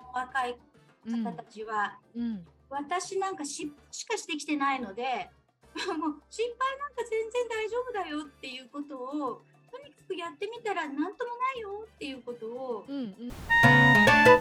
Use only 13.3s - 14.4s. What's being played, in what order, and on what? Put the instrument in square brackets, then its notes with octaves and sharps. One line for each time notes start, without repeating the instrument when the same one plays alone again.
[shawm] A#5
[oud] C#3 B3
G#3
[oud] D4 C#5 [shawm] A5
[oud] D#4 B4